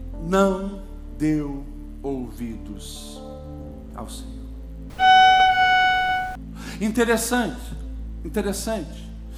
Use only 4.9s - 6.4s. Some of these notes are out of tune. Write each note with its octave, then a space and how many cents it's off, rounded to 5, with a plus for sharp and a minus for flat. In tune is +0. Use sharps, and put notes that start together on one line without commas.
F#5 +25
F#5 +5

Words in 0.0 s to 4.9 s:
não deu ouvidos ao Senhor.